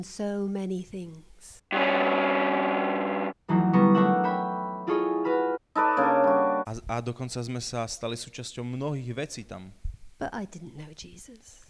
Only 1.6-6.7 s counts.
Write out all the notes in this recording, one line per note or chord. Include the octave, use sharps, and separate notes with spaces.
G2 C#4
F2 E3 F#3 A3 D#4
D3 G3 B3 A#5 C#6
A3 D4 A#4 C#5 E5 F#5
C#5 E5 G5 B5
E4 F4 G#4 A4 C#5 D#5
F#4 B4 B5 F6
D#4 A4 B4 D5
C#3 A#3 D4
G3 F#4